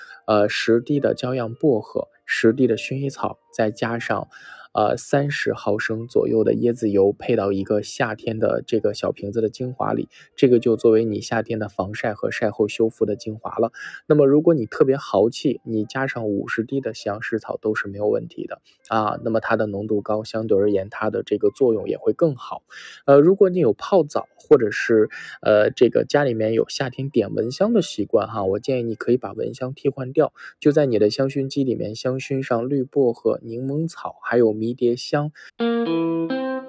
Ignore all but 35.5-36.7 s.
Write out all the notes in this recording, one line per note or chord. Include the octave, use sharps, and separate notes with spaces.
A#3
E3
C4